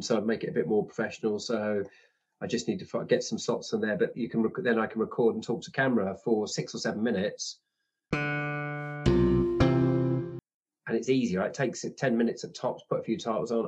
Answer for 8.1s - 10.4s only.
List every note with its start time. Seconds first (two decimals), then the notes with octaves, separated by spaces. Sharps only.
8.13 D3
9.06 B1 C3 F4
9.60 C3 E3 C4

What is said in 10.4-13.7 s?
and it's easier. It takes ten minutes at tops. Put a few titles on.